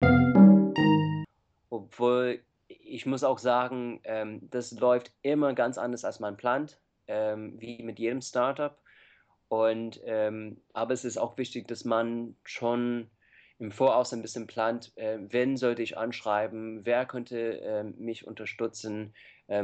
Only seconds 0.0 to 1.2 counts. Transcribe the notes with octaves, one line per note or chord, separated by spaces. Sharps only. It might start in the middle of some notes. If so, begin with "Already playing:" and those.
F2 C3 B3 F5
D#3 G3 C#4
G#2 D#3 A#5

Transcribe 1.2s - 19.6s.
obwohl ich muss auch sagen, ähm, das läuft immer ganz anders, als man plant, ähm, wie mit jedem Startup. Und ähm, aber es ist auch wichtig, dass man schon im Voraus ein bisschen plant, äh, wen sollte ich anschreiben, wer könnte äh, mich unterstützen, äh,